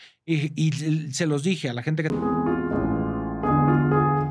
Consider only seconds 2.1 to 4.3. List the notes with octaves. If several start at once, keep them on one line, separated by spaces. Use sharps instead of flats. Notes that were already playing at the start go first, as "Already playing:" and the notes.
Already playing: E2 C3 E3 G#3
G#4
F4
A1 A2 G#3
E2 D3 G#3 G#4
F4
G#4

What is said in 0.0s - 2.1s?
Y, y se los dije a la gente que